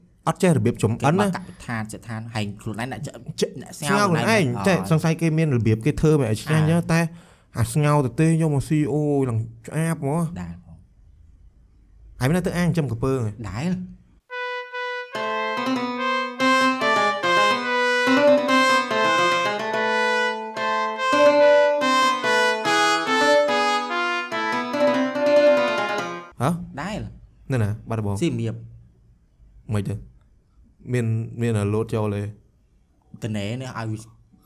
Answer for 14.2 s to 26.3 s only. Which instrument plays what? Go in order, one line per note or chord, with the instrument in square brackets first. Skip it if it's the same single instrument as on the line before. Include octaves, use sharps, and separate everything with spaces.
[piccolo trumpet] B4
B4
[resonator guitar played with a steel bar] A3 [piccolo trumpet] C5
[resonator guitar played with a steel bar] B3
C4
B3
[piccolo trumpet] C5
[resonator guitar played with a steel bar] C4 [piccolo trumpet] C5
[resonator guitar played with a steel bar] C4
[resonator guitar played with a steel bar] A3 [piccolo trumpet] D5
[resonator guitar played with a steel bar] G#3
[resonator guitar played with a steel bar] F3 [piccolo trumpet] C5
[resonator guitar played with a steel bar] G#3
B3
[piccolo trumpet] B4
[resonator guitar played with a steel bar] C4
D4
C4
B3
[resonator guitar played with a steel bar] C4 [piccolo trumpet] C5
[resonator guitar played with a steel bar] B3
[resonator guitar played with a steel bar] A3 [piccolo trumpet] C5
[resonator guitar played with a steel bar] E3
F3
F3
G#3
A3
[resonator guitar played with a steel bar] A3 [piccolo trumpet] B4
[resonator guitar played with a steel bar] A3 [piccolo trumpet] C5
[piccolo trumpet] C5
[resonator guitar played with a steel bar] D4
D4
[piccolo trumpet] B4
[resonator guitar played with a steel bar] C4 [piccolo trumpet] C5
[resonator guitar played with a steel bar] B3
[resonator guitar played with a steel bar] A3 [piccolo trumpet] B4
[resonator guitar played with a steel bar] E3 [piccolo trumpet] G#4
[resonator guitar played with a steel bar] C4 [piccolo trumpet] A4
[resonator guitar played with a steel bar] D4
[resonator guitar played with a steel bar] B3 [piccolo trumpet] G#4
[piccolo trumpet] F4
[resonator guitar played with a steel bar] A3 [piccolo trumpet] E4
[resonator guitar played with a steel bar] B3
[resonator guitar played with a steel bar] D4 [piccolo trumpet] E4
[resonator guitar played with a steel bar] C4
B3
C4
[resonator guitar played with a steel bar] D4 [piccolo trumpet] F4
[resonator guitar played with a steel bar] D4
D4
C4
B3
A3
G#3
G#3
F3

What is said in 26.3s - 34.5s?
ដែរនៅណាបាត់ដំបងស៊ីមៀបមិនទៅមានមានអាលោតចូលទេតនេនេះឲ្យ